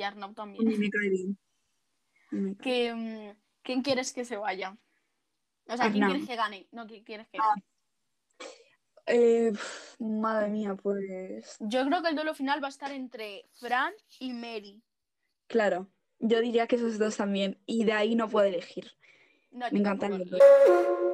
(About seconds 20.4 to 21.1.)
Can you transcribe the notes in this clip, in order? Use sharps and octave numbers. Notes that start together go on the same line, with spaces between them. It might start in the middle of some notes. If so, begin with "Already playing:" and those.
Already playing: C#5
F4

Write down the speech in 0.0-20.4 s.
Arnau también. mí me cae bien. Me cae. Mm, ¿Quién quieres que se vaya? O sea, ¿quién Arnau. quieres que gane? No, ¿quién quieres que Ah. Eh, madre mía, pues Yo creo que el duelo final va a estar entre Fran y Mary. claro, yo diría que esos dos también, y de ahí no puedo elegir. No, Me encantan los dos.